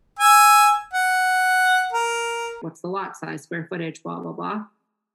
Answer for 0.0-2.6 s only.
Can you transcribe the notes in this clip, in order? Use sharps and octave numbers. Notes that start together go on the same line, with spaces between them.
G#5 E6
F#5
A#4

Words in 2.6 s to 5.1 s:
What's the lot size, square footage, blah, blah, blah.